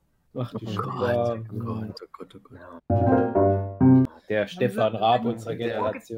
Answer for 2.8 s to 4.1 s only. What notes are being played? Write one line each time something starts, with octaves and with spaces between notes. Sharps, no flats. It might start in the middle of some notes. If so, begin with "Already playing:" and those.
A#2
A#2
C4
A#3
G2
C3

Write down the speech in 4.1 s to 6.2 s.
Der Stefan Raab unserer Haben Generation.